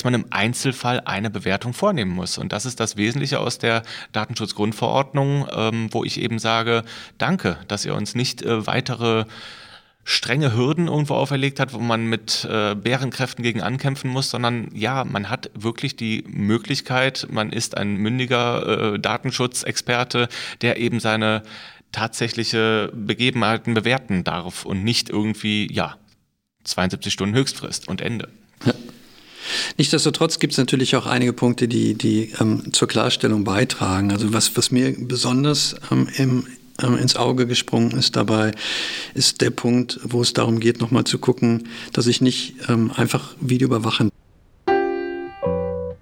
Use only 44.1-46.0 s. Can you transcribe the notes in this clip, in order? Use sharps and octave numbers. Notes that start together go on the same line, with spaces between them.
C#4 F4 G4
F2 B4 C#5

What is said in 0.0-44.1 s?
man im Einzelfall eine Bewertung vornehmen muss. Und das ist das Wesentliche aus der Datenschutzgrundverordnung, ähm, wo ich eben sage, danke, dass ihr uns nicht äh, weitere strenge Hürden irgendwo auferlegt hat, wo man mit äh, Bärenkräften gegen ankämpfen muss, sondern ja, man hat wirklich die Möglichkeit, man ist ein mündiger äh, Datenschutzexperte, der eben seine tatsächliche Begebenheiten bewerten darf und nicht irgendwie, ja, 72 Stunden Höchstfrist und Ende. Ja. Nichtsdestotrotz gibt es natürlich auch einige Punkte, die, die ähm, zur Klarstellung beitragen. Also was, was mir besonders ähm, im, ins Auge gesprungen ist dabei, ist der Punkt, wo es darum geht, nochmal zu gucken, dass ich nicht ähm, einfach Video überwachen